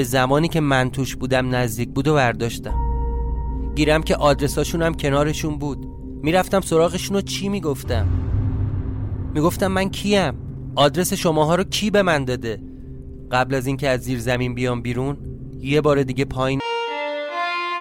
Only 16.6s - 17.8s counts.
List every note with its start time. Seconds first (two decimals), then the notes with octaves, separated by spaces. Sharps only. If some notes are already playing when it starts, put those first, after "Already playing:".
Already playing: A#4
16.89 D4
17.30 F4